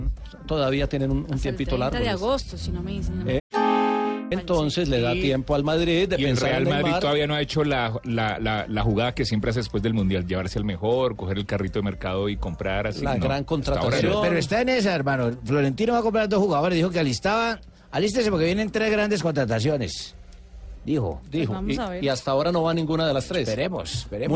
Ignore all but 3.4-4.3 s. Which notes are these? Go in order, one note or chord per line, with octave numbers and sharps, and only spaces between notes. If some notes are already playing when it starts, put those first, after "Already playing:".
A3 C4 D#4 G#4 D5 G5 A5